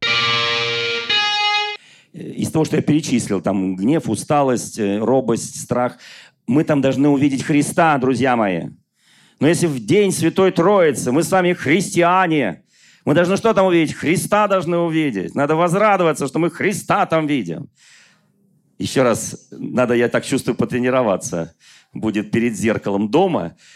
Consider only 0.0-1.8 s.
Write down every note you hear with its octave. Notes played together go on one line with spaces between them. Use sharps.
A#4 D5
G#4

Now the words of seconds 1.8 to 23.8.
из того, что я перечислил, там гнев, усталость, э, робость, страх, мы там должны увидеть Христа, друзья мои. Но если в день Святой Троицы мы с вами христиане, мы должны что там увидеть? Христа должны увидеть. Надо возрадоваться, что мы Христа там видим. Еще раз, надо, я так чувствую, потренироваться. Будет перед зеркалом дома.